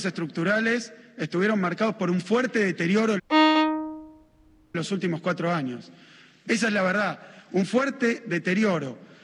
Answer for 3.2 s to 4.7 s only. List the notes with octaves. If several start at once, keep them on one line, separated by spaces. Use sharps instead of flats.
D#4